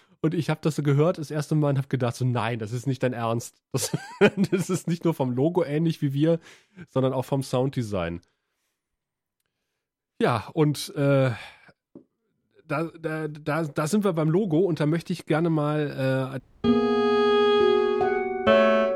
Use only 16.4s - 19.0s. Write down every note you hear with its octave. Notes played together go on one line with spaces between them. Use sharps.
A#3 B3 G#4
F#4
G4 F#5
A3 C#5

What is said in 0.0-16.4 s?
und ich habe das so gehört das erste Mal und habe gedacht so, nein, das ist nicht dein Ernst. Das, das ist nicht nur vom Logo ähnlich wie wir, sondern auch vom Sounddesign. Ja, und äh, da, da, da, da sind wir beim Logo und da möchte ich gerne mal äh,